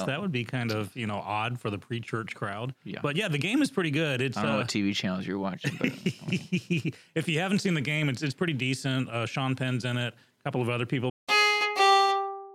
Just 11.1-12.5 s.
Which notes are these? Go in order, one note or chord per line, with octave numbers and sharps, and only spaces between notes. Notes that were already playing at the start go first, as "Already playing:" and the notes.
G#4
G4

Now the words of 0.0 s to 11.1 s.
So- that would be kind of you know odd for the pre-church crowd. Yeah. But yeah, the game is pretty good. It's I don't know uh, what TV channels you're watching, but if you haven't seen the game, it's it's pretty decent. Uh, Sean Penn's in it. Couple of other people.